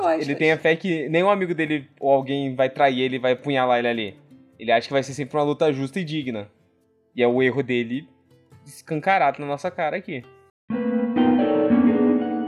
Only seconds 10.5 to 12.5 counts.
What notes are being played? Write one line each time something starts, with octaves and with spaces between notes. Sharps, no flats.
A3 A#3 C4 B4
B3 D#4 F4 A#4 G5
D#4 A4 A#4 C#5 D5
A#3 B3 C#4 D4
A#3 B3 D4 D#4 G#4
F#5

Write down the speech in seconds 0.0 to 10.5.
pelas costas. Ele tem a fé que nenhum amigo dele ou alguém vai trair ele e vai apunhalar ele ali. Ele acha que vai ser sempre uma luta justa e digna. E é o erro dele escancarado na nossa cara aqui.